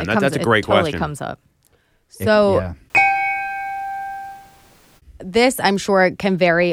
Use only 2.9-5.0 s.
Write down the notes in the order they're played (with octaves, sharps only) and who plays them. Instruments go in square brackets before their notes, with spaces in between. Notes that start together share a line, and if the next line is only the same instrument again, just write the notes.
[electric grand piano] G5 C#7 D#7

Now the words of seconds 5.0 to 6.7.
this, I'm sure, can vary.